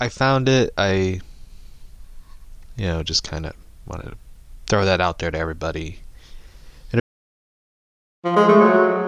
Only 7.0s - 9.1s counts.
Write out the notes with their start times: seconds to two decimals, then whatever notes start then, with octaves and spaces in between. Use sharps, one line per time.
8.24 F3
8.36 G#3
8.48 A3
8.60 F#3